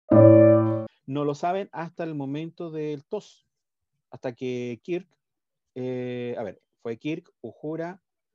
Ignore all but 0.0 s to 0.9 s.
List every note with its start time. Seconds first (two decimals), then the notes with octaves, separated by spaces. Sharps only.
0.11 A2 D5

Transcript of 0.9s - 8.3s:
No lo saben hasta el momento del TOS, hasta que Kirk eh, a ver, fue Kirk, Uhura